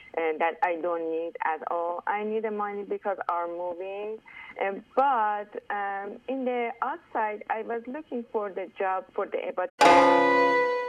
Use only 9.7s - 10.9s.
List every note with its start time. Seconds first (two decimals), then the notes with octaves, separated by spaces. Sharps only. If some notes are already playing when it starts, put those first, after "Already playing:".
9.81 C#3 F3 B4